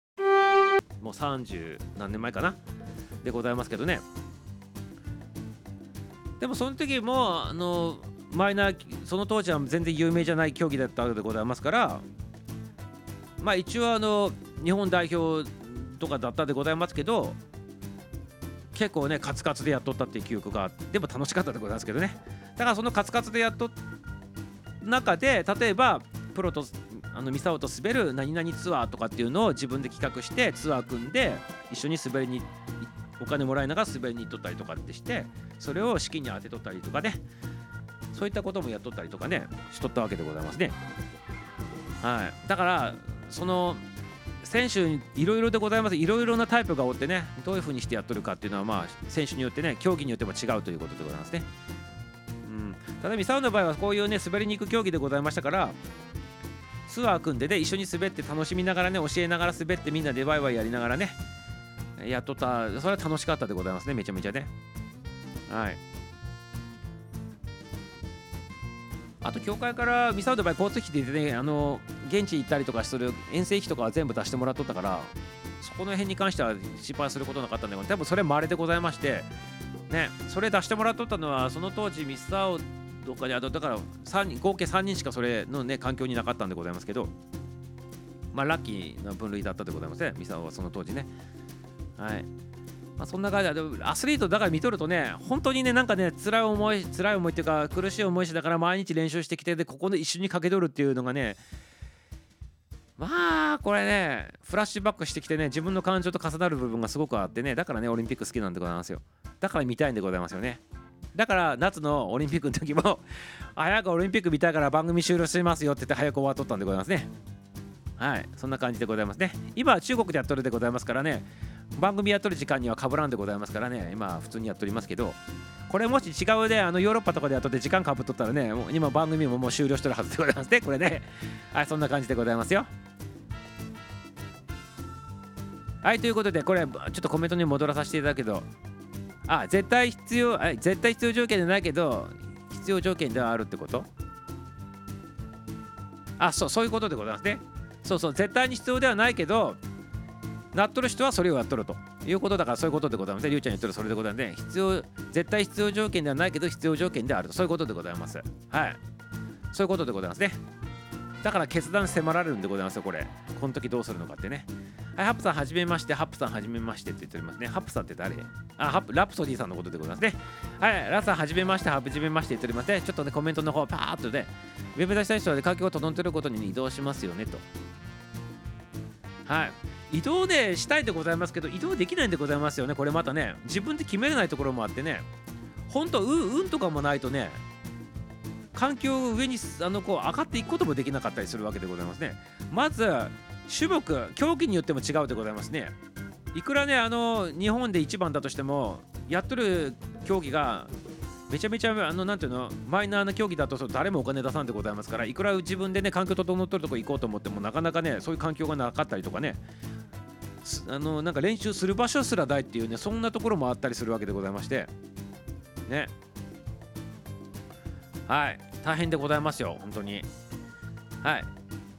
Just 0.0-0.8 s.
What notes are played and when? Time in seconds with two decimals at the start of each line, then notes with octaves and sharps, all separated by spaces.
0.22 G4